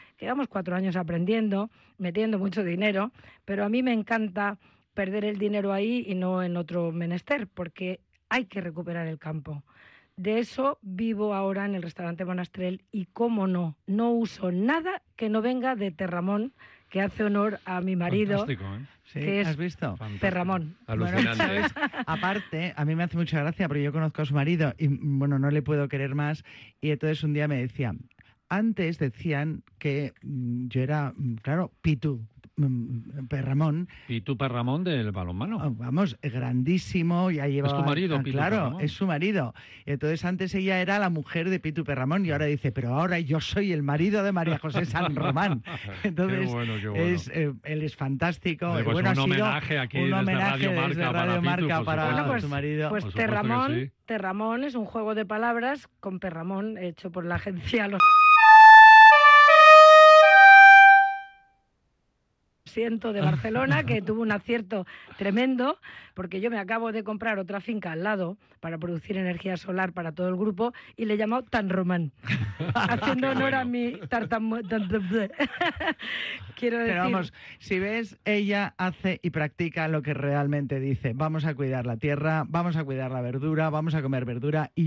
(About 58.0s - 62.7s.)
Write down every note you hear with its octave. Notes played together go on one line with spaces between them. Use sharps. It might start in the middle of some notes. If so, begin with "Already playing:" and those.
Already playing: D#6
A5
D5
D#5
G5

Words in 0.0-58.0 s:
Quedamos cuatro años aprendiendo, metiendo mucho dinero, pero a mí me encanta perder el dinero ahí y no en otro menester, porque hay que recuperar el campo. De eso vivo ahora en el restaurante Monastrel y, cómo no, no uso nada que no venga de Terramón, que hace honor a mi marido, ¿eh? que es ¿Has visto? Terramón. aparte, a mí me hace mucha gracia porque yo conozco a su marido y, bueno, no le puedo querer más. Y entonces un día me decía, antes decían que mm, yo era, mm, claro, Pitu, Mm, Perramón. ¿Y tu Perramón del balonmano? Oh, vamos, grandísimo, ya lleva... Es tu marido, ah, Pitu Claro, es su marido. Y entonces antes ella era la mujer de Pitu Perramón y ahora dice, pero ahora yo soy el marido de María José San Román. Entonces, Es, eh, él es fantástico. Pues bueno, un homenaje aquí un homenaje desde Radio Marca para, para, pues, tu marido. Pues Terramón, Terramón es un juego de palabras con Perramón hecho por la agencia Lo